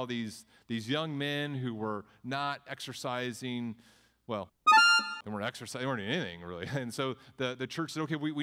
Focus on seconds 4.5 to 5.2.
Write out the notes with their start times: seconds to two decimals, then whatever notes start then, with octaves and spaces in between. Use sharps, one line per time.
4.67 D#6
4.72 A5
4.77 F6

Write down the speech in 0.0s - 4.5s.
these, these young men who were not exercising well,